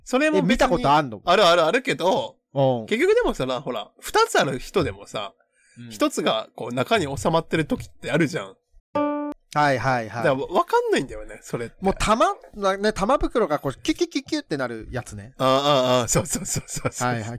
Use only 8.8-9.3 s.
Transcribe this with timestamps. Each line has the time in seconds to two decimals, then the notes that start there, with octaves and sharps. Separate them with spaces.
8.95 D4